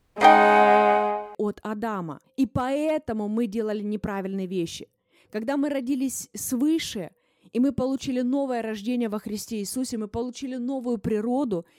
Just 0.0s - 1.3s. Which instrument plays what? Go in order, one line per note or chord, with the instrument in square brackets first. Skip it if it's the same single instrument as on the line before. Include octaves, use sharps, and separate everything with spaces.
[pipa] C#3 D#4 G5 [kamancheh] G#3 [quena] F#5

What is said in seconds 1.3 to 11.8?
от Адама. И поэтому мы делали неправильные вещи. Когда мы родились свыше– и мы получили новое рождение во Христе Иисусе, мы получили новую природу.